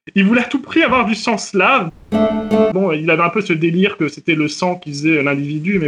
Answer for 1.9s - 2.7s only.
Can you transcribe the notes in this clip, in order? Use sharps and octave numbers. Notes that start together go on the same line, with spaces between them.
A3 D4 A4 E5
A3 D4 A4 E5